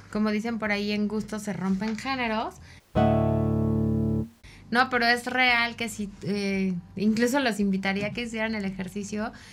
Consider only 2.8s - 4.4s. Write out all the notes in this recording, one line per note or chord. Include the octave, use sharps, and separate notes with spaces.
D2 A2 A3 D#5 E5 F#5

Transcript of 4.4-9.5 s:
No, pero es real que si, eh, incluso los invitaría a que hicieran el ejercicio,